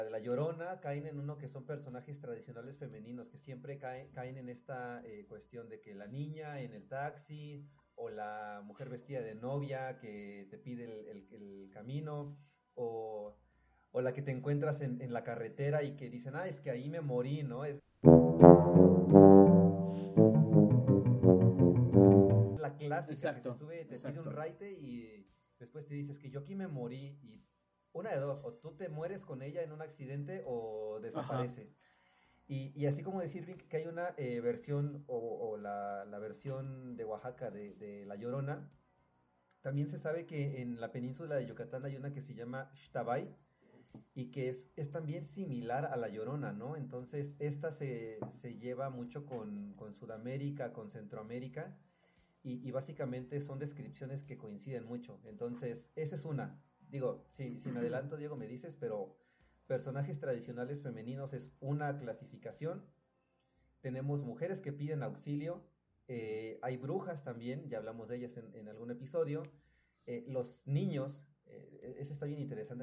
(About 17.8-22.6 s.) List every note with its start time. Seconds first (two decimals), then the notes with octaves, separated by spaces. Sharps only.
18.05 E2 D3
18.40 F2 D#3
18.75 F#2 E3
19.10 G2 D#3
19.46 F3
20.17 A2 E3
20.34 D#3
20.53 G#2 D#3
20.70 B2
20.87 G2 C3
21.06 B2
21.23 F#2 A#2
21.41 A#2
21.59 F2 C3
21.76 B2
21.93 G2 A#2
22.04 A2
22.11 G#2
22.30 A2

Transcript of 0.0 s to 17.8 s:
de la Llorona caen en uno que son personajes tradicionales femeninos que siempre caen, caen en esta eh, cuestión de que la niña en el taxi o la mujer vestida de novia que te pide el camino o o la que te encuentras en, la carretera y que dicen, ah, es que ahí me morí, ¿no? Es